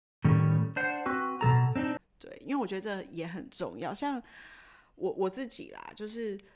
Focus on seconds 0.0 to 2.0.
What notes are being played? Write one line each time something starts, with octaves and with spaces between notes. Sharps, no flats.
A2 D#3 G3 C#4 A4
D4 C5 F#5
C4 F#4 B4
B2 D#3 A4 A#5
C4 D4 D#4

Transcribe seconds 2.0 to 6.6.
对，因为我觉得这也很重要。像我我自己啦，就是